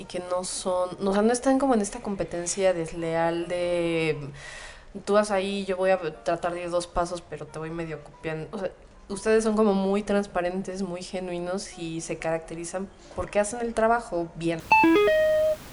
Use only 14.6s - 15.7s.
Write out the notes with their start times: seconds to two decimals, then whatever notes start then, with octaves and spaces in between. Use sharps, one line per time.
14.72 A5
14.84 E4
14.95 G#4
15.07 D#5